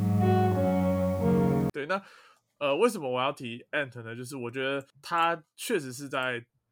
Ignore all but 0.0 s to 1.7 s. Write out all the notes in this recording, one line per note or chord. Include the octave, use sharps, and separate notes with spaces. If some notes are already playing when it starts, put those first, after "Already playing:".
Already playing: G#2 F#3
F#4
F#2 F#3 C#4
D#2 C#3 F#3 A#3